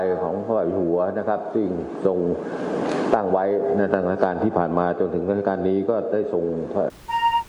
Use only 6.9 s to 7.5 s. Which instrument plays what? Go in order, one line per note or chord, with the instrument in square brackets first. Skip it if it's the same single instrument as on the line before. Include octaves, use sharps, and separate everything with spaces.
[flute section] A#5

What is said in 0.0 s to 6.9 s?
ของพระบาทสมเด็จพระเจ้าอยู่หัวนะครับ ซึ่งทรงตั้งไว้ในสถานการณ์ที่ผ่านมาจนถึงสถานการณ์นี้ก็ได้ทรง